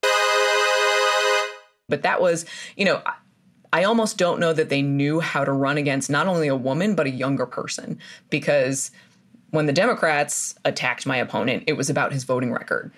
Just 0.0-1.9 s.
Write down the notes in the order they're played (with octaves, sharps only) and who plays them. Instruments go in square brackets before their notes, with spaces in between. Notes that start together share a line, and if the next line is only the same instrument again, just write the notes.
[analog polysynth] G#4 C5 D#5 B5 D#6 F#6